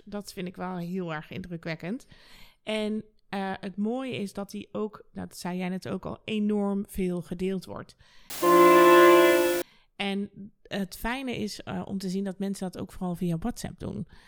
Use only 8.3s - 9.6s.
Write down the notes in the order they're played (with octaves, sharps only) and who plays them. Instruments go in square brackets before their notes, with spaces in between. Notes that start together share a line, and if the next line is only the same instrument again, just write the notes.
[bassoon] F3 [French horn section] D4 E4 [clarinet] F4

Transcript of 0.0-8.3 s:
Dat vind ik wel heel erg indrukwekkend. En uh, het mooie is dat die ook, dat zei jij net ook al, enorm veel gedeeld wordt.